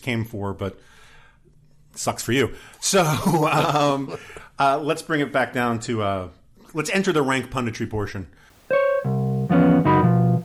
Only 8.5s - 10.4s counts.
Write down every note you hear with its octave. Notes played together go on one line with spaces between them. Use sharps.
C5 C#5
C2
E2 F3 B3 C#4
C#2 F#2 D#4 F#4 B5
B2 F3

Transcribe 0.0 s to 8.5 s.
came for, but sucks for you. So um, uh, let's bring it back down to uh, let's enter the rank punditry portion